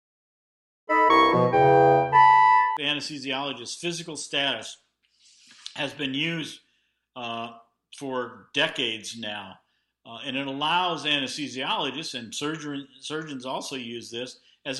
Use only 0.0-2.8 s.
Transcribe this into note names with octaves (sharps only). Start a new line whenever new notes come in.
D#4 A4 B5
C2 G2 E4 A#5 C#6
B2 F3
E2 C#3 G5
A5 B5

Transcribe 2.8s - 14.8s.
Anesthesiologists physical status has been used uh, for decades now. Uh, and it allows anesthesiologists and surgeon, surgeons also use this as